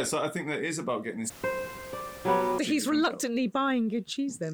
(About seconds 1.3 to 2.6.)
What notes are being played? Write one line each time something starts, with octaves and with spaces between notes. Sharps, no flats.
C5
D5
F#3 G3 B3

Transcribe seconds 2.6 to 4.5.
So he's reluctantly buying good cheese then.